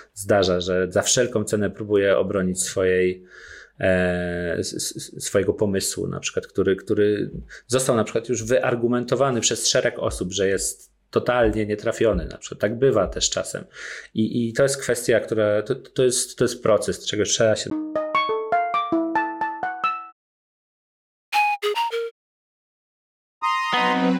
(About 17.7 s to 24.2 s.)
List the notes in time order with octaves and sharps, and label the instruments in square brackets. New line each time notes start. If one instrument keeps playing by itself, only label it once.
[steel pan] D#4
D#5
C#6
A4
F5
D6
E4
A5
A5
F#5
E6
[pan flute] G#5
G#4
A#5
A#4
[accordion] A#5 C6 D#6
[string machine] F#3 C4 B4 [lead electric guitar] B3 D#4